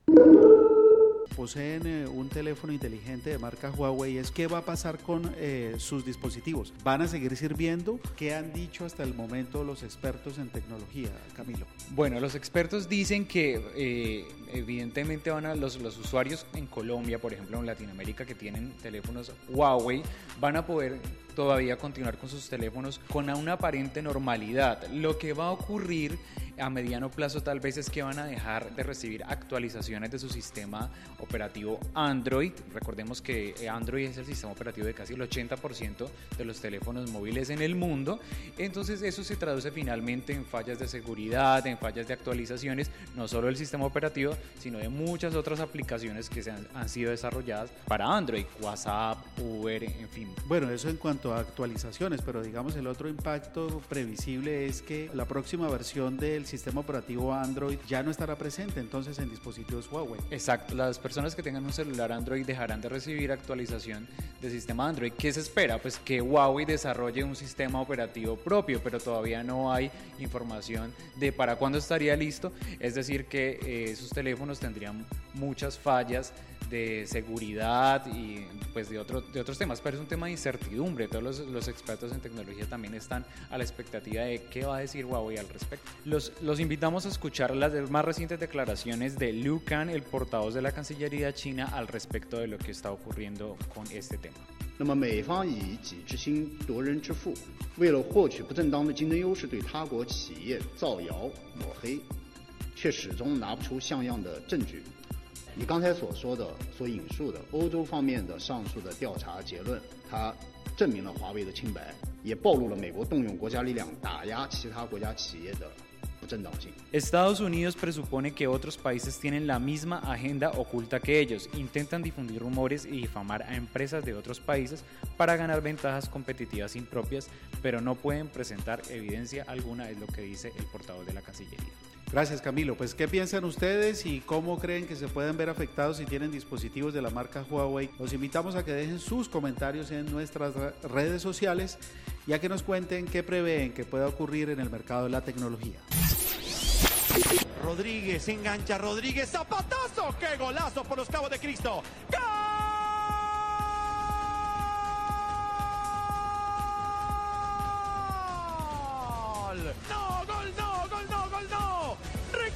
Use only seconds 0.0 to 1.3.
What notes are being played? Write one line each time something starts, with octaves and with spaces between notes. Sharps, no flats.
D#4
B4
D#4
G#4
A4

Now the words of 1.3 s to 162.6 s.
poseen eh, un teléfono inteligente de marca Huawei, es qué va a pasar con eh, sus dispositivos. ¿Van a seguir sirviendo? ¿Qué han dicho hasta el momento los expertos en tecnología, Camilo? Bueno, los expertos dicen que eh, evidentemente van a los, los usuarios en Colombia, por ejemplo en Latinoamérica, que tienen teléfonos Huawei, van a poder todavía continuar con sus teléfonos con una aparente normalidad. Lo que va a ocurrir a mediano plazo tal vez es que van a dejar de recibir actualizaciones de su sistema operativo Android. Recordemos que Android es el sistema operativo de casi el 80% de los teléfonos móviles en el mundo. Entonces eso se traduce finalmente en fallas de seguridad, en fallas de actualizaciones, no solo del sistema operativo, sino de muchas otras aplicaciones que se han, han sido desarrolladas para Android, WhatsApp, Uber, en fin. Bueno, eso en cuanto a actualizaciones, pero digamos el otro impacto previsible es que la próxima versión del sistema operativo Android ya no estará presente entonces en dispositivos Huawei. Exacto, las personas que tengan un celular Android dejarán de recibir actualización de sistema Android. ¿Qué se espera? Pues que Huawei desarrolle un sistema operativo propio, pero todavía no hay información de para cuándo estaría listo. Es decir, que eh, sus teléfonos tendrían muchas fallas de seguridad y pues de, otro, de otros temas, pero es un tema de incertidumbre. Todos los, los, expertos en tecnología también están a la expectativa de qué va a decir Huawei al respecto. Los, los invitamos a escuchar las más recientes declaraciones de Liu Kang, el portavoz de la Cancillería china, al respecto de lo que está ocurriendo con este tema. 那么美方以己之心夺人之腹，为了获取不正当的竞争优势，对他国企业造谣抹黑，却始终拿不出像样的证据。你刚才所说的、所引述的欧洲方面的上述的调查结论，它证明了华为的清白，也暴露了美国动用国家力量打压其他国家企业的 Estados Unidos presupone que otros países tienen la misma agenda oculta que ellos, intentan difundir rumores y difamar a empresas de otros países para ganar ventajas competitivas impropias, pero no pueden presentar evidencia alguna, es lo que dice el portavoz de la Cancillería. Gracias Camilo. Pues ¿qué piensan ustedes y cómo creen que se pueden ver afectados si tienen dispositivos de la marca Huawei? Los invitamos a que dejen sus comentarios en nuestras redes sociales y a que nos cuenten qué prevén que pueda ocurrir en el mercado de la tecnología. Rodríguez engancha Rodríguez, zapatazo, qué golazo por los cabos de Cristo.